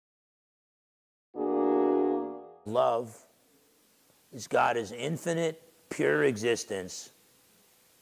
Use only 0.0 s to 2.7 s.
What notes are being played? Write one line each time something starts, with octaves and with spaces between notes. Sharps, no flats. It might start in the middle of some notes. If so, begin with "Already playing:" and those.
E2 A#3 D4 F#4 G#4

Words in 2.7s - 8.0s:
love. This God is infinite, pure existence